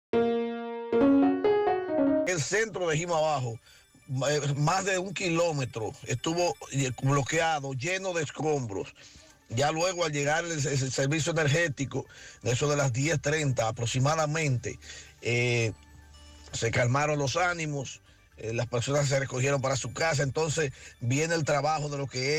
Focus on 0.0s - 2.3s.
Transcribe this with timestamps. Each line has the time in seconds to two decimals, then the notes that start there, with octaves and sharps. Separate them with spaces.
0.13 A#3
0.93 A#3
1.01 C#4
1.22 F#4
1.44 G#4
1.67 F#4
1.88 D#4
1.98 C#4
2.07 D#4